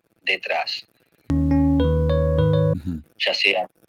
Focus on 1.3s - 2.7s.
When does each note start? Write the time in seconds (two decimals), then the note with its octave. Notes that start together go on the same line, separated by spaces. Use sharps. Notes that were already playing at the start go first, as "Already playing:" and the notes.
Already playing: D#2 D#3 C#4
1.51 C#4
1.79 D#2 D#3 B4
2.10 C#5
2.38 G#2 D#3 B4
2.53 C#5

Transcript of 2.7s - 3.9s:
ya sea